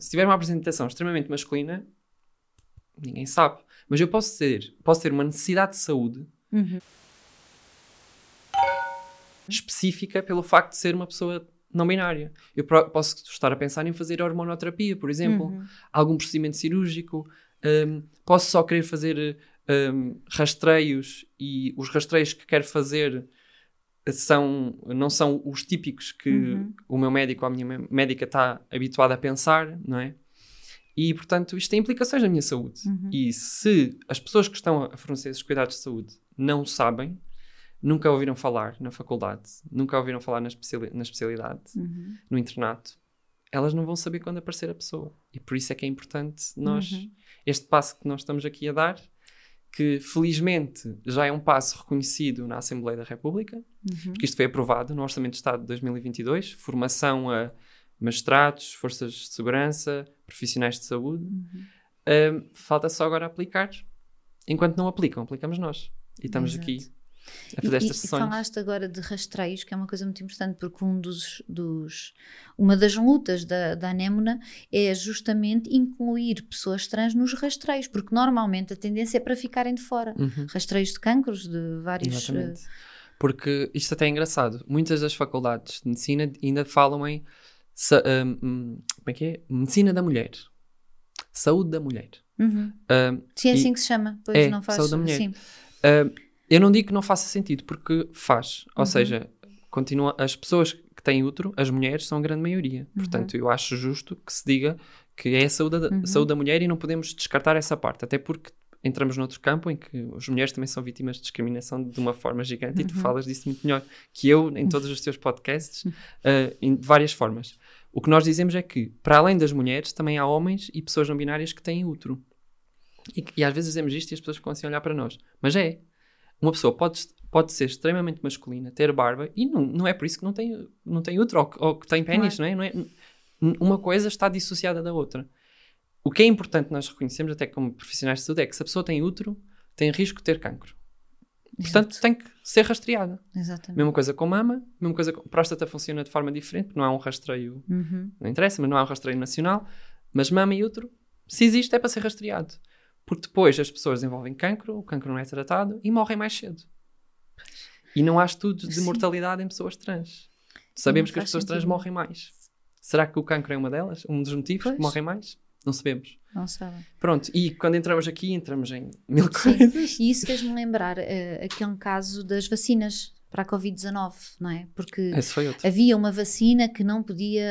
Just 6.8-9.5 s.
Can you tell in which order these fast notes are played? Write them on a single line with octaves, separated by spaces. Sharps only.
G5 A#5 C#5 F#6